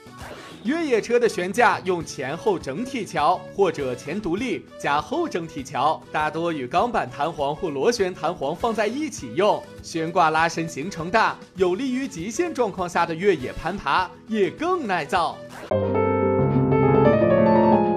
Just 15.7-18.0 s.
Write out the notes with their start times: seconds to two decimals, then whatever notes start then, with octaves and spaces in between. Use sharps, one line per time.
15.71 G2 C5
15.82 A#4
15.88 C4
15.94 A4
16.05 C4
16.22 G3
16.38 C#2
16.54 C3
16.72 C#2 A4
16.83 G#4
16.88 C#2
16.94 A4
17.05 A2 D5
17.13 D#5
17.21 F3 D5
17.30 C#5
17.38 A3
17.46 A5
17.55 F3 A#5
17.63 A5
17.71 G#3 G#5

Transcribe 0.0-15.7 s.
越野车的悬架用前后整体桥或者前独立加后整体桥，大多与钢板弹簧或螺旋弹簧放在一起用，悬挂拉伸行程大，有利于极限状况下的越野攀爬，也更耐造。